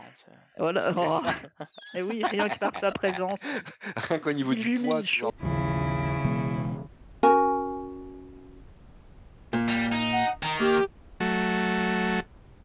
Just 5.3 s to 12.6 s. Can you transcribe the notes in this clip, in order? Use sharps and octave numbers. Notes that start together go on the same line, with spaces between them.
A1 D#2 C#3 F3 E4
B2 E3 G#3
C#4 F#4 A#4 G#5
A#2
G3
D#4
F#5
D#3 A#5
A#3 G4
F#3 A3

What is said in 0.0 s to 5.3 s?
hein, Voilà. Oh. Et oui, rien que par sa présence. Rien qu'au niveau du poids, tu vois.